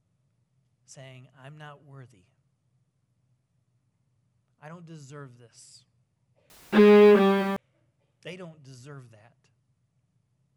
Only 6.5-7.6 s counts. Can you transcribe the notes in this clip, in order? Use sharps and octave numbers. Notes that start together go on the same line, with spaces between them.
G#3
G3